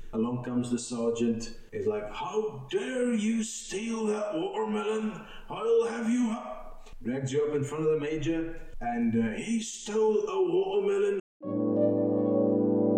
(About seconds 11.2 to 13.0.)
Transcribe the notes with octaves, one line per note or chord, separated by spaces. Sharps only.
A2 G3 B3 D4 C#5
D5
C#5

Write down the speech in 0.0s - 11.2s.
Along comes the sergeant. He's like, "How dare you steal that watermelon? I'll have you up." Drags you up in front of the major, and uh, he stole a watermelon.